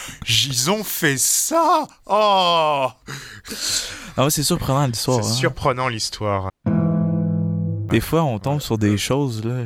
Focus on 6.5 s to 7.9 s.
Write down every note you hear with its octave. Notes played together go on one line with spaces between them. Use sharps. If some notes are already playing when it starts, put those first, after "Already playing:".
G#2 E3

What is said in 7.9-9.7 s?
Des fois, on tombe sur des choses, là.